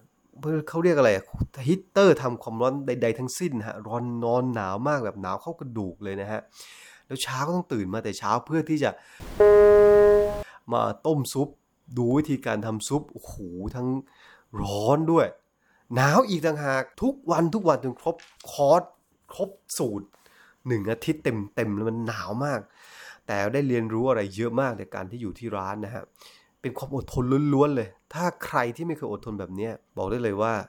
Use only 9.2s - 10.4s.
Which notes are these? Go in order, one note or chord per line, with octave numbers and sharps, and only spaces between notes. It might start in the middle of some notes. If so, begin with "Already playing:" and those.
G#3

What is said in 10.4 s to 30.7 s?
มาต้มซุปดูวิธีการทำซุปโอ้โหทั้งร้อนด้วยหนาวอีกต่างหากทุกวันทุกวันจนครบคอร์สครบสูตรหนึ่งอาทิตย์เต็มๆแล้วมันหนาวมากแต่ได้เรียนรู้อะไรเยอะมากในการที่อยู่ที่ร้านนะฮะเป็นความอดทนล้วนๆเลย ถ้าใครที่ไม่เคยอดทนแบบนี้บอกได้เลยว่า